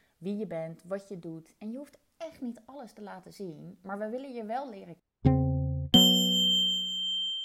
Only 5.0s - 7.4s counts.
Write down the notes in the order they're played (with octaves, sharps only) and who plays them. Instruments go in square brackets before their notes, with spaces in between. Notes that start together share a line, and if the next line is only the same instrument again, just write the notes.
[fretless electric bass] E2 C#3 C4
[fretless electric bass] F#3 B3 [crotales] G7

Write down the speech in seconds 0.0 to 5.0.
wie je bent, wat je doet. En je hoeft echt niet alles te laten zien, maar we willen je wel leren